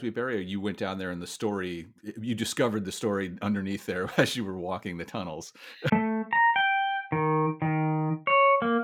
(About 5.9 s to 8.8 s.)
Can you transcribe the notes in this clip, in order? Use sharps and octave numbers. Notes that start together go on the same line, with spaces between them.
A3
A#5
G5
D#3
D#3
C#5
A#3